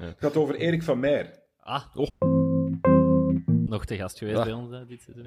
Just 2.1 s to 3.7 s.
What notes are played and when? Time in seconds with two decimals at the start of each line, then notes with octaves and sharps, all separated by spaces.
2.22 G2 E3 A3 C4 C5
2.85 F2 E3 G3 C4 C5
3.48 A2 E3 A#3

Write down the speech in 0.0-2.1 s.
Ja. Het gaat over Erik van Meer. Ah, oh.